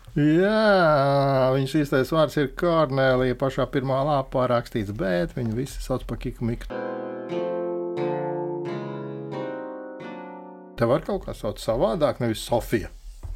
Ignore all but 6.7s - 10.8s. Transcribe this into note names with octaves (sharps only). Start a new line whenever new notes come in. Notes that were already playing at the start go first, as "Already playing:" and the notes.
Already playing: B2 G#3 C4 E4
F3 A3 C4
D3 F3 A#3
C#3 E3 G#3
G3 C4 D#4 F#4
F#3 A#3 D4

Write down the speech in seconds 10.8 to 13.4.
Tev var kaut kā sauc savādāk, nevis Sofija.